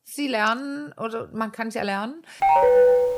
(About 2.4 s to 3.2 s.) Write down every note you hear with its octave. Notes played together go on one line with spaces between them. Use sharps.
G5
A#5
C#5
B4